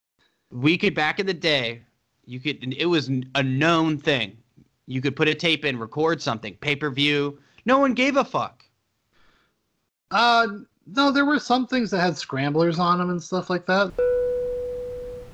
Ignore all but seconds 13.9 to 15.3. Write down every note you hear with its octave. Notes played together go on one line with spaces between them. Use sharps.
B4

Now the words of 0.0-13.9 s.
we could back in the day, you could. It was a known thing. You could put a tape in, record something, pay per view. No one gave a fuck. Uh, no, there were some things that had scramblers on them and stuff like that.